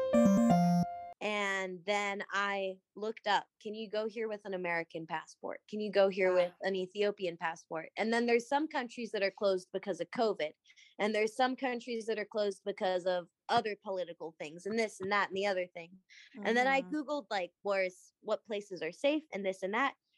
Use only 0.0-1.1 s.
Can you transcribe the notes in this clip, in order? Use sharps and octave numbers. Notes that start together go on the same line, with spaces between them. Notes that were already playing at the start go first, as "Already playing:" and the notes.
Already playing: C5
A#3 D5
G3
A#3
F3 F5